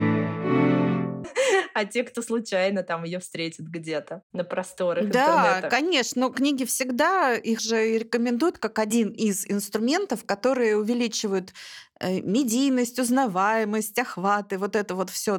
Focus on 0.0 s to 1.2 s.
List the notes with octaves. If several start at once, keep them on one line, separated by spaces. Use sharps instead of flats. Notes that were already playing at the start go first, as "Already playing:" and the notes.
Already playing: A2 E3 A3 D4
C3 F3 A3 D4 F#4